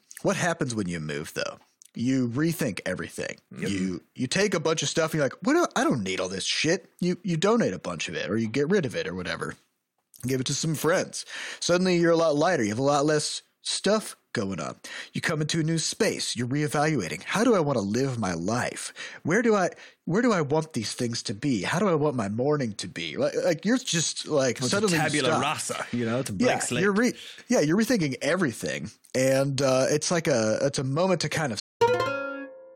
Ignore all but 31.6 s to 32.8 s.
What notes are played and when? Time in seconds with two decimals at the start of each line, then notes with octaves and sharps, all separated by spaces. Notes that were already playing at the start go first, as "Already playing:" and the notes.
31.81 A#4
31.87 B4
31.94 F4
32.00 C5
32.06 C#4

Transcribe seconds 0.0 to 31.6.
What happens when you move though? You rethink everything. You you take a bunch of stuff and you're like, what do, I don't need all this shit. You you donate a bunch of it or you get rid of it or whatever. Give it to some friends. Suddenly you're a lot lighter. You have a lot less stuff going on. You come into a new space. You're reevaluating. How do I want to live my life? Where do I where do I want these things to be? How do I want my morning to be? Like, like you're just like suddenly you tabula rasa, you know, to blank Yeah, slate. you're re- yeah, you're rethinking everything, and uh, it's like a it's a moment to kind of